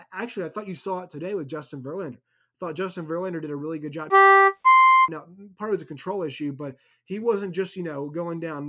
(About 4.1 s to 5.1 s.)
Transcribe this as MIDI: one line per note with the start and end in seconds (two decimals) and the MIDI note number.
4.11 4.47 67
4.66 5.04 84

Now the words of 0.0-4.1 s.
Actually, I thought you saw it today with Justin Verlander. thought Justin Verlander did a really good job.